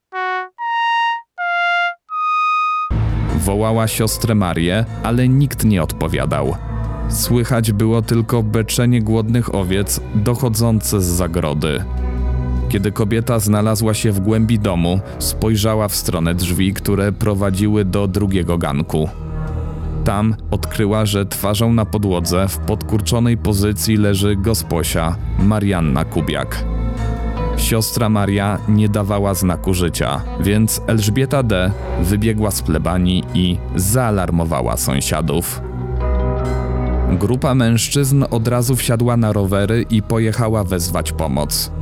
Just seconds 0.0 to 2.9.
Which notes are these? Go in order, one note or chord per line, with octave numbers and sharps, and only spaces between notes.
F#4
A#5
F5
D#6